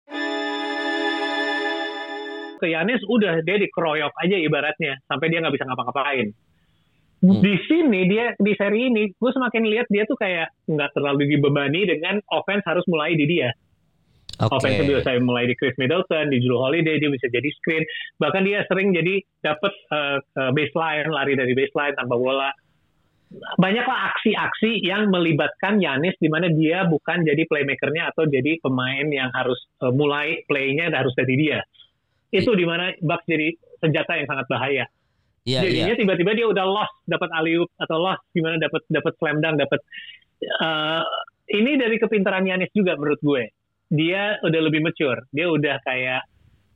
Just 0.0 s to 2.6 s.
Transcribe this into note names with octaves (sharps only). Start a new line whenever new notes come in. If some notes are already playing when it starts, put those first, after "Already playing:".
D4 E4 G#4 A6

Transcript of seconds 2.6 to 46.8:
ke Yanis, udah dia dikeroyok aja ibaratnya, sampai dia nggak bisa ngapa-ngapain. Hmm. Di sini dia di seri ini gue semakin lihat dia tuh kayak nggak terlalu dibebani dengan offense harus mulai di dia. Oke. Offense bisa mulai di Chris Middleton, di Drew Holiday dia bisa jadi screen. Bahkan dia sering jadi dapat uh, uh, baseline, lari dari baseline tanpa bola. Banyaklah aksi-aksi yang melibatkan Yanis di mana dia bukan jadi playmakernya atau jadi pemain yang harus uh, mulai playnya harus dari dia. Itu di mana Bucks jadi senjata yang sangat bahaya. Iya, iya. Jadinya tiba-tiba dia udah lost dapat alley-oop atau lost gimana dapat dapat slam dunk dapat uh, ini dari kepintaran Yanis juga menurut gue. Dia udah lebih mature. Dia udah kayak